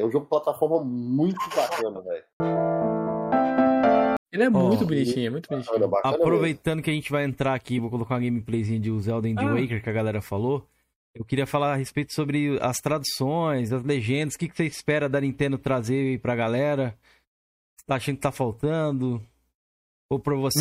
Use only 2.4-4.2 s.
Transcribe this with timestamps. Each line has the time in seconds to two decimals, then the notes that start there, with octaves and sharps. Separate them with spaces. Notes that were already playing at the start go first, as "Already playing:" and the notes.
Already playing: E3 A4 D5 F5
2.56 E4
2.81 A3
3.07 E4
3.32 C4 E5 G5
3.58 C4 E5 G5
3.83 A3 D5 F5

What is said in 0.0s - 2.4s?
É um jogo de plataforma muito bacana, velho.